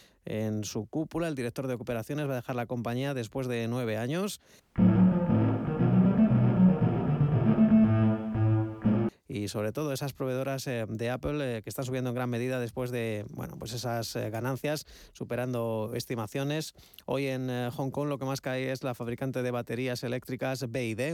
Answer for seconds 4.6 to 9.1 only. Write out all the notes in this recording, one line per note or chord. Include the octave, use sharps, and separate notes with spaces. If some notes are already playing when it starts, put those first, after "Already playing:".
A2 F#3
F#3
F3
A2 D#3
D#3
D#3
B2 F3
F#3
G3
A3
B2 G3
G3
F#3
D#3
A#2 E3
D#3
D3
D3
A#2 D#3
A3
A3
A3
A2
A2
A#2 G#3